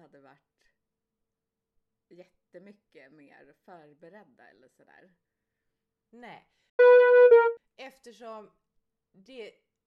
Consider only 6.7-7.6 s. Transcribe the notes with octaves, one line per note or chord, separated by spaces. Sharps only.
B4
A#4